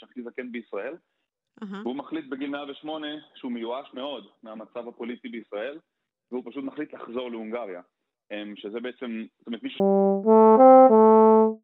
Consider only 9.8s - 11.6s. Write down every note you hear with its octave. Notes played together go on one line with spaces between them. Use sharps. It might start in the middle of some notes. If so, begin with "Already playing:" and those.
Already playing: G3
A3
C4
A3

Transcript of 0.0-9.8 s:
הכי זקן בישראל, אהה. והוא מחליט בגיל 108 שהוא מיואש מאוד מהמצב הפוליטי בישראל, והוא פשוט מחליט לחזור להונגריה. Um, שזה בעצם, זאת אומרת, מישהו